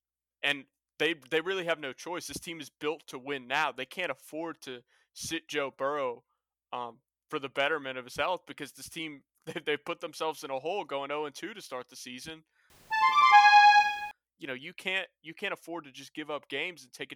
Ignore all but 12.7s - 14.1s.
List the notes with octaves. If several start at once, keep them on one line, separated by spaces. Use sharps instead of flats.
A5
C6
D6
C6
G#5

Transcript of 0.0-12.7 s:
And they they really have no choice. This team is built to win now. They can't afford to sit Joe Burrow um, for the betterment of his health because this team they they put themselves in a hole going 0 and 2 to start the season.